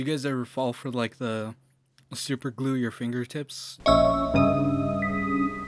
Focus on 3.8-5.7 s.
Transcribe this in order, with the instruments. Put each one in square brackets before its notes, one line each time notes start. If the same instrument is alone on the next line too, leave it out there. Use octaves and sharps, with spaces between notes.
[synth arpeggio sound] A#1 C#4 C#6 [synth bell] D#5 E5 E6
[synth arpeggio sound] G2 C#3 D#6
[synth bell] B6